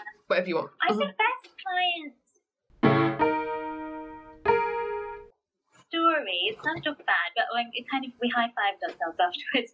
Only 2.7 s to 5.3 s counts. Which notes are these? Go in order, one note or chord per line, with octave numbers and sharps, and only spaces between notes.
A2 C#3 A3 E4
D#4 A#4
G#4 A#4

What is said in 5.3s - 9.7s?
story. It sounds not bad, but like it kind of we high fived ourselves afterwards.